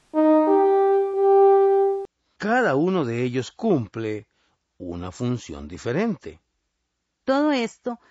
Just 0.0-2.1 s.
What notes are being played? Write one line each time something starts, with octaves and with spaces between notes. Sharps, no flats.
D#4
G4
G4